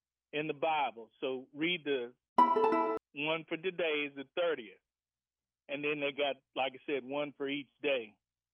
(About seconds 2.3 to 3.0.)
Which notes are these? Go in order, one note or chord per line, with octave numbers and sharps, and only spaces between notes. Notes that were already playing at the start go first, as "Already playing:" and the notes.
E4 B5
A4
A5
E4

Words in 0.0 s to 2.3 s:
in the Bible. So read the